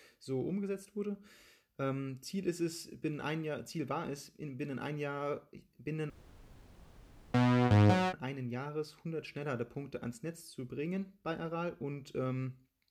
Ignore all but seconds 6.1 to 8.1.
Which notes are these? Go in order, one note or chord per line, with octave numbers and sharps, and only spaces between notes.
B2
G#2
F#3